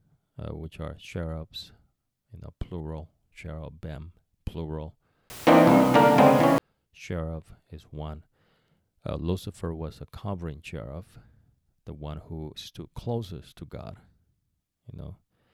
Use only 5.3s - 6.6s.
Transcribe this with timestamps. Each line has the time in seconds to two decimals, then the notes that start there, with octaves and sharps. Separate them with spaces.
5.47 E3 A#3 C4 D4 D#4
5.67 C2
5.94 D3 A#3 D4 A#4
6.18 C#3 G#3 B3 C4
6.40 E3 C#4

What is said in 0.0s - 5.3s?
uh, which are cherubs, in a plural, cherubim, plural.